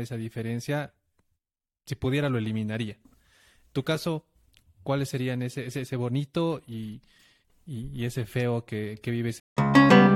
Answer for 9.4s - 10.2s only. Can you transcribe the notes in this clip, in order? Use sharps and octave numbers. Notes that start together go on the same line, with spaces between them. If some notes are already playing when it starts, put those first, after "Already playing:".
C#2
C#4
G3 B3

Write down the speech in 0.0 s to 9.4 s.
esa diferencia, si pudiera lo eliminaría. tu caso, ¿cuáles serían ese, ese, bonito y, y, ese feo que, que, vives